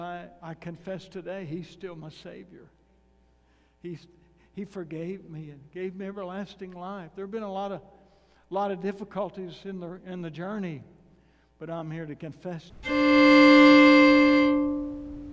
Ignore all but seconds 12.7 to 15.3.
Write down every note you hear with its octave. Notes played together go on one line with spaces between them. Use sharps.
D4 C5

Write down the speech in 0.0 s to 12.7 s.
I, I confess today He's still my Savior. He's, he forgave me and gave me everlasting life. There have been a lot of, lot of difficulties in the, in the journey, but I'm here to confess